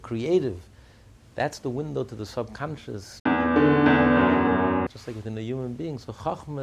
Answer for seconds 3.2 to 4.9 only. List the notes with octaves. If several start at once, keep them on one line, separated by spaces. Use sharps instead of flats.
E2
D3
E2
F#2
F#2